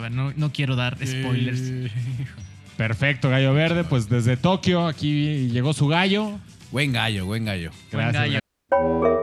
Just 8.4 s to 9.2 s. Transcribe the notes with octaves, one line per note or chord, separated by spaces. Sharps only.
E2 C#5 G5 B5
G#4 A#4 E5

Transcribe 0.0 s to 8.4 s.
A ver, no, no quiero dar spoilers. Eh, Perfecto, Gallo Verde. Pues desde Tokio aquí llegó su gallo. Buen gallo, buen gallo. Buen Gracias, gallo.